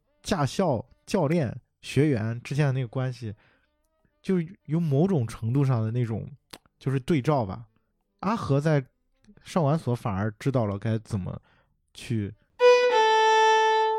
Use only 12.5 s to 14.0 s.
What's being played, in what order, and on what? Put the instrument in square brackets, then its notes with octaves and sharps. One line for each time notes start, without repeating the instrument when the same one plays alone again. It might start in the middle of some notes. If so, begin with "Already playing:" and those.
[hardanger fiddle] B4
A4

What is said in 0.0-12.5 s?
驾校教练学员之间的那个关系，就有某种程度上的那种就是对照吧。阿和在少管所反而知道了该怎么去